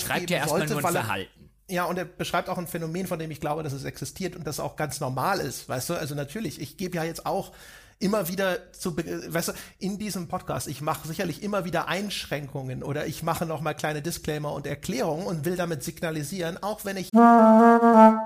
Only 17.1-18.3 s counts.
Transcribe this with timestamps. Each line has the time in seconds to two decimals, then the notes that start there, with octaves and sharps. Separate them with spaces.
17.13 A3
17.18 A#3
17.39 A3
17.60 A#3
17.81 A#3
17.94 A3